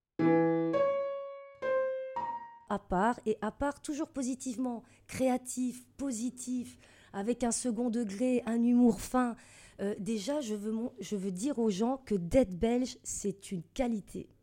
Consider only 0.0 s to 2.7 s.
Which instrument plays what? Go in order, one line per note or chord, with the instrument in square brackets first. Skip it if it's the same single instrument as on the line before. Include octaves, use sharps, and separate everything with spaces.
[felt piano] E3
C#5
C5
A#5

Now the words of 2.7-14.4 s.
à part, et à part toujours positivement, créatifs, positifs, avec un second degré, un humour fin. Euh, déjà, je veux, je veux dire aux gens que d'être belge, c'est une qualité